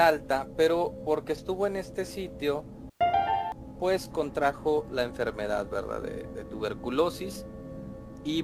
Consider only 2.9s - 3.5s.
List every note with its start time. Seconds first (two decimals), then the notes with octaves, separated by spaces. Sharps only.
3.01 F5
3.14 G5
3.27 A5